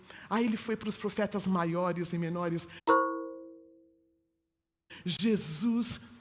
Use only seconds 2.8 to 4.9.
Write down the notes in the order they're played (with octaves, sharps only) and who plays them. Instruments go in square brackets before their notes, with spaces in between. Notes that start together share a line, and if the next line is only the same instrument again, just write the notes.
[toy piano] E4 A#4 C5 [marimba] B5 C#6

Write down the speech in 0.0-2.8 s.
Aí ele foi para os profetas maiores e menores.